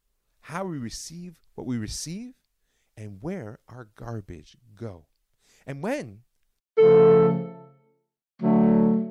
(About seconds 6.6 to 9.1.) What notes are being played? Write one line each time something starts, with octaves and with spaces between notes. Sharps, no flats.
C#3 F3 A3 A4
D3 F#3 A3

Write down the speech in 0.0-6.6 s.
how we receive what we receive and where our garbage go. And when